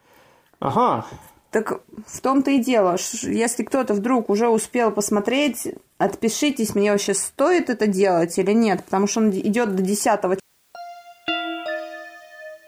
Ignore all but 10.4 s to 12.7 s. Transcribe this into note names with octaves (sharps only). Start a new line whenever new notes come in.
F5
E4 F5
D#5 A6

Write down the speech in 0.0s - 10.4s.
Ага, Так в том-то и дело, если кто-то вдруг уже успел посмотреть, отпишитесь, мне вообще стоит это делать или нет, потому что он идет до 10